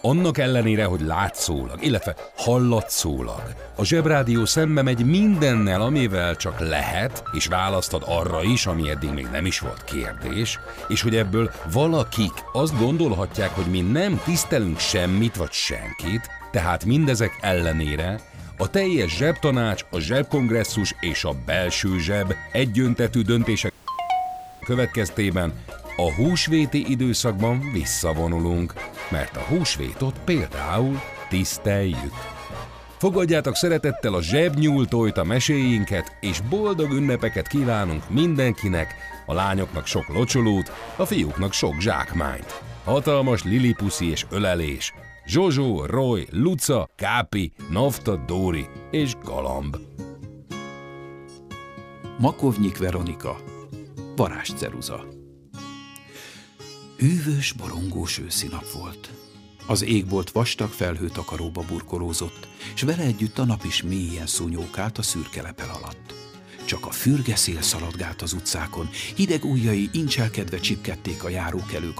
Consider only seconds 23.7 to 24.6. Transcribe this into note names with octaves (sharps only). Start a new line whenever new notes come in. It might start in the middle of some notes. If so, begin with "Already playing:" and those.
C6
F5
F#5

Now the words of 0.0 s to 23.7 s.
Annak ellenére, hogy látszólag, illetve hallatszólag, a Zsebrádió szembe megy mindennel, amivel csak lehet, és választad arra is, ami eddig még nem is volt kérdés, és hogy ebből valakik azt gondolhatják, hogy mi nem tisztelünk semmit vagy senkit, tehát mindezek ellenére a teljes zsebtanács, a zsebkongresszus és a belső zseb egyöntetű döntése